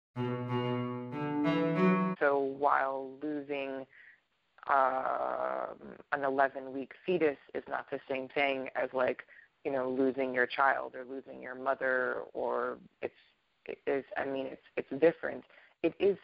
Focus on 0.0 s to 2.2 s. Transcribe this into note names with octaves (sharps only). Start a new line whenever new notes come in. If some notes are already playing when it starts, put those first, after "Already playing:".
B2
B2
D3
E3
F#3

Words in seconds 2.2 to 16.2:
so while losing uh, an 11 week fetus is not the same thing as like you know losing your child or losing your mother or it's it is I mean it's it's different. It is